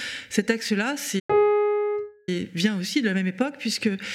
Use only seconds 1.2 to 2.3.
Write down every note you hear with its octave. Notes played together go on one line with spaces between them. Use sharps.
G#4